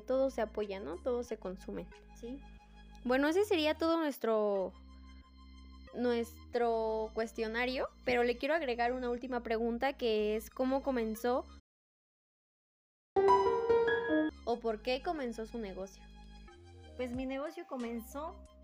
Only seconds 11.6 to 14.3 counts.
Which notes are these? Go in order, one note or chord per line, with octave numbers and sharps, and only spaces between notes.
G4
B5
A#4
A#4
G#6
D#4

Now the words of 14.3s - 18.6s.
o por qué comenzó su negocio. Pues mi negocio comenzó